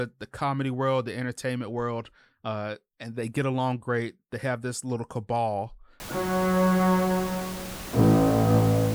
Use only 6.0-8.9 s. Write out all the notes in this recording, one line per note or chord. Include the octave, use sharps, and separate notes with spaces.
F#3
A1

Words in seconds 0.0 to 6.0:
the, the comedy world, the entertainment world, uh, and they get along great. They have this little cabal